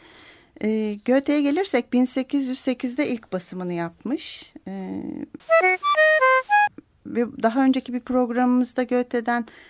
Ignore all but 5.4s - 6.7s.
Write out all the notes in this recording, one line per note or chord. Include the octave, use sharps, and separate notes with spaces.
E5
F#4
D6
D#5
C5
G#5